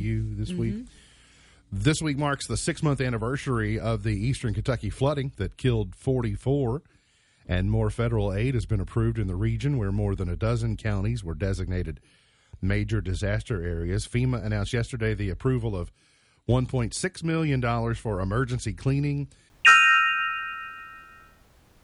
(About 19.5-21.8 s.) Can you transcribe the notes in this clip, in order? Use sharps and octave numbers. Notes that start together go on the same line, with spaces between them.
E6 F6 G6 A#6 D#7 F7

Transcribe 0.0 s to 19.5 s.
EKU this week. This week marks the six month anniversary of the Eastern Kentucky flooding that killed 44, and more federal aid has been approved in the region where more than a dozen counties were designated major disaster areas. FEMA announced yesterday the approval of $1.6 million for emergency cleaning